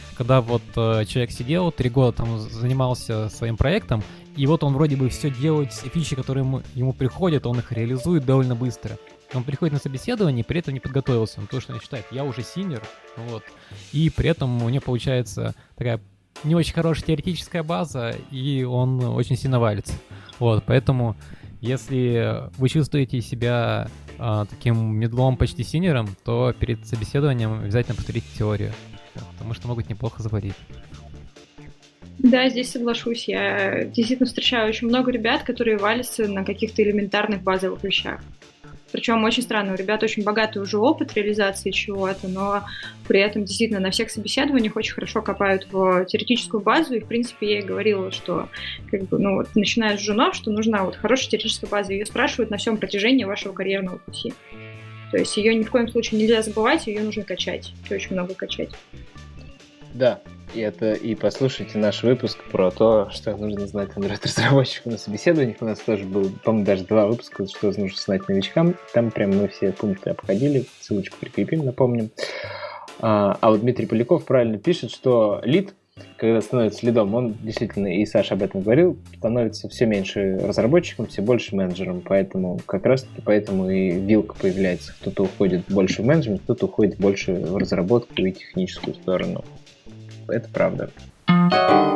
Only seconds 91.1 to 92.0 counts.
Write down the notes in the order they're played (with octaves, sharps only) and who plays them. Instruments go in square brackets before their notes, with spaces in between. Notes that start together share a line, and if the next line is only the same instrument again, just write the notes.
[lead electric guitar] F3
[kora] F#4 C#5 E5 [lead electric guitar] D#5
[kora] D3 D#3 G3